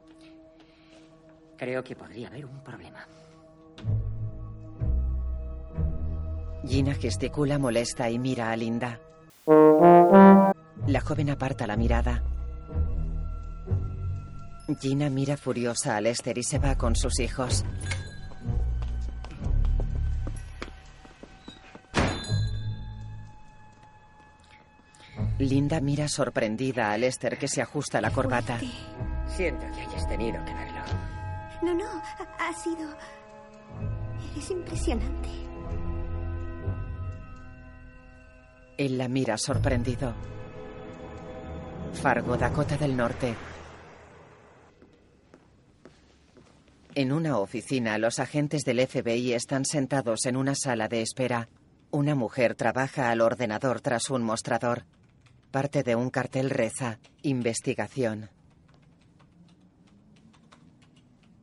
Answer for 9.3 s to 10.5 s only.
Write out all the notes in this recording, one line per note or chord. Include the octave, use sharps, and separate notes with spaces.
D#3
F3
G3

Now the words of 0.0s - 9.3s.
Creo que podría haber un problema. Gina gesticula molesta y mira a Linda.